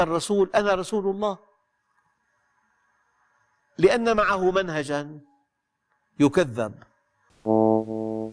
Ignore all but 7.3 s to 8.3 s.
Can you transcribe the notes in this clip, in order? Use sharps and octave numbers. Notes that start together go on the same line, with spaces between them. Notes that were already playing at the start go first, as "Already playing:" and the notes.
A2
A2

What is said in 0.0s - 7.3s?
الرسول أنا رسول الله. لأن معه منهجا يكذب.